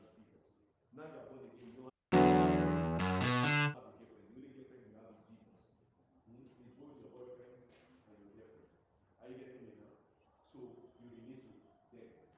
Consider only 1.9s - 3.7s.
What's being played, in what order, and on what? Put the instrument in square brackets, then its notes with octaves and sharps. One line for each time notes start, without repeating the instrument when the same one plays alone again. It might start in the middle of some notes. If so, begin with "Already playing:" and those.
[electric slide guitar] E2 [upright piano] D3 F#3 B3 F#4
[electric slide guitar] F#2
B2
D3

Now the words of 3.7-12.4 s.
have a girlfriend. The only girlfriend you have is Jesus. Hmm? It's both your boyfriend and your girlfriend. Are you getting me now? So you relate with them.